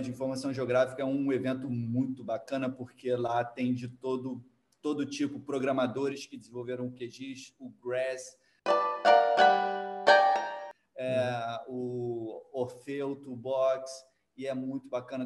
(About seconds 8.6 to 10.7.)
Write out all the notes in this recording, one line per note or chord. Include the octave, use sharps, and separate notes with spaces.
B4 D5 A5
A#4 D5 F5 F#5
G3 F#5 G#5 B5
A4 D5 G5 G#5 A#5
A#5